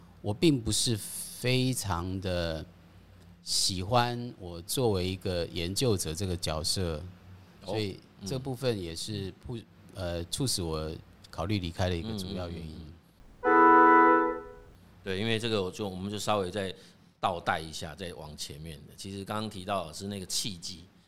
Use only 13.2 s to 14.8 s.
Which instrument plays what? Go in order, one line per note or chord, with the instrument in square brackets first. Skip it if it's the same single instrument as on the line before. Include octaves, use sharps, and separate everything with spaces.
[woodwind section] B3 E4 G#4 A4 B4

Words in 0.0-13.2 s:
我并不是非常的喜欢我作为一个研究者这个角色，所以这部分也是不呃促使我考虑离开的一个主要原因。